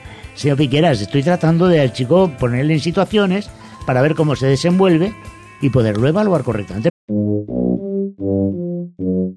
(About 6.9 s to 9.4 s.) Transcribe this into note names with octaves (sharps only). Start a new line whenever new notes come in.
G#2
B1
G3
G2
F3
F#2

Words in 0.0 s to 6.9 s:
Señor Piqueras, estoy tratando de al chico ponerle en situaciones para ver cómo se desenvuelve y poderlo evaluar correctamente.